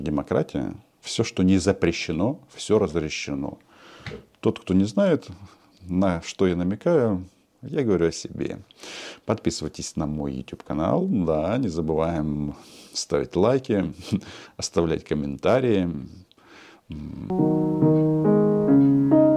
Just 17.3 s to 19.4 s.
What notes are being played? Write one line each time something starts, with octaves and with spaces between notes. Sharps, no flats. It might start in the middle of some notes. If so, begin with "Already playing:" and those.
Already playing: F#3
D#3
D#3
G#3
C#3
D#4